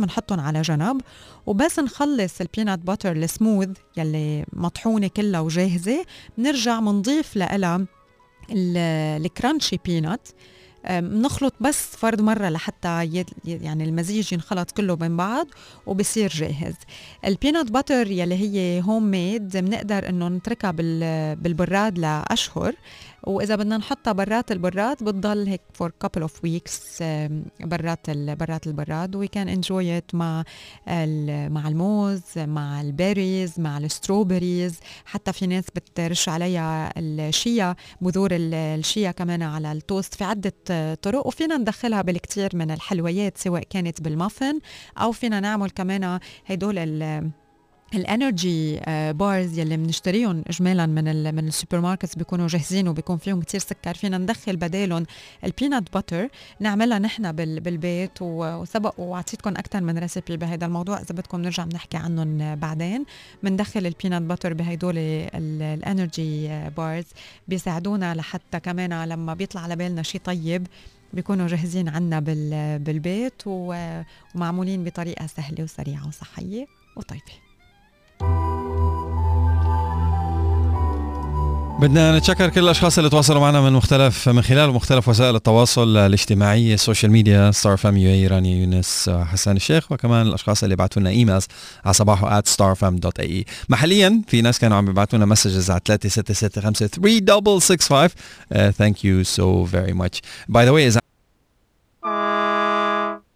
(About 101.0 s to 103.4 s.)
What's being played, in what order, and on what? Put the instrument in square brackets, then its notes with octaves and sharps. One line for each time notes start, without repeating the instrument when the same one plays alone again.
[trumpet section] G#3 E4 D6